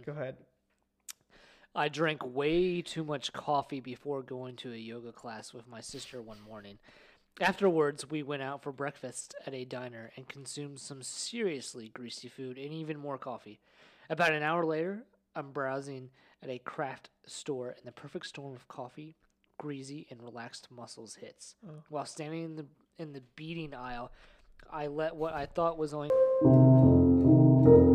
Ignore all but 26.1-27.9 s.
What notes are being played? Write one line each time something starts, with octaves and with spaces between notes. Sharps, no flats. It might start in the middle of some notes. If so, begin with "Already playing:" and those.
Already playing: C5
C3 D#3
F2
C3 D#3
F2 A#4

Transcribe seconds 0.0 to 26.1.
Go ahead. I drank way too much coffee before going to a yoga class with my sister one morning. Afterwards, we went out for breakfast at a diner and consumed some seriously greasy food and even more coffee. About an hour later, I'm browsing at a craft store and the perfect storm of coffee, greasy, and relaxed muscles hits. Oh. While standing in the in the beating aisle, I let what I thought was only